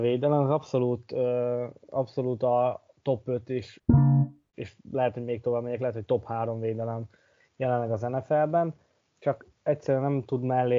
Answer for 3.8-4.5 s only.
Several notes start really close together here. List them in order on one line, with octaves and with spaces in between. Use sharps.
A#3 C#3 D4